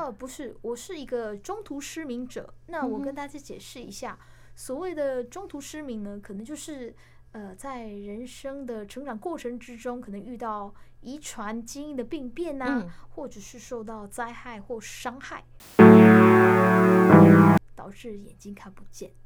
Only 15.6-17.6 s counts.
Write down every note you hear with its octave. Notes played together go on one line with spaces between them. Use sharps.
A2 F#3 A3
G#2 E3 G3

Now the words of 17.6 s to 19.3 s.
导致眼睛看不见。